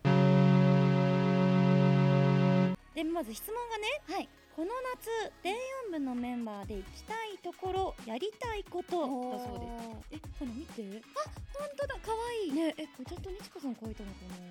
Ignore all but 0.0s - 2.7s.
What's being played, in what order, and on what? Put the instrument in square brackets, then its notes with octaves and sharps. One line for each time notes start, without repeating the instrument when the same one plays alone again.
[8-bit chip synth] C#3 F#3